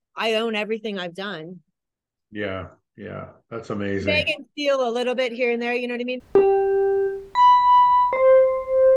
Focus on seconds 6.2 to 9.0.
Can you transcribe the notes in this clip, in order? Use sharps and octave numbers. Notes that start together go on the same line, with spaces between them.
G4
B5
C5